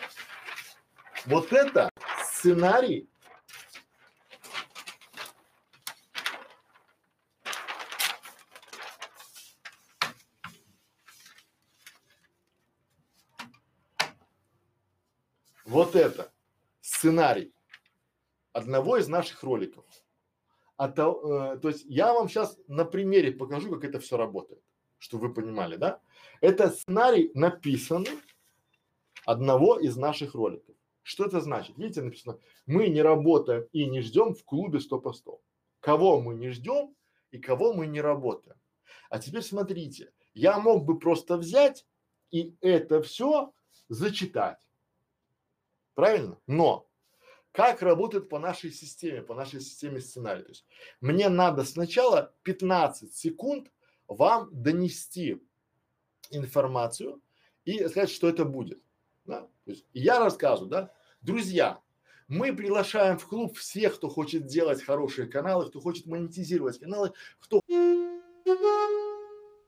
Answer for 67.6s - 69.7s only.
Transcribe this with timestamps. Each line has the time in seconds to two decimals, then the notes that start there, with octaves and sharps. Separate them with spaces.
67.69 F4
68.46 F#4
68.62 G#4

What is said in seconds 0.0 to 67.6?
Вот это сценарий вот это сценарий одного из наших роликов. А то, э, то есть я вам сейчас на примере покажу, как это все работает, чтобы вы понимали, да? Это сценарий написанный одного из наших роликов. Что это значит? Видите, написано, мы не работаем и не ждем в клубе 100 по 100. Кого мы не ждем и кого мы не работаем. А теперь смотрите, я мог бы просто взять и это все зачитать. Правильно? Но как работает по нашей системе, по нашей системе сценария. То есть мне надо сначала 15 секунд вам донести информацию и сказать, что это будет. Да? То есть я рассказываю, да, друзья, мы приглашаем в клуб всех, кто хочет делать хорошие каналы, кто хочет монетизировать каналы, кто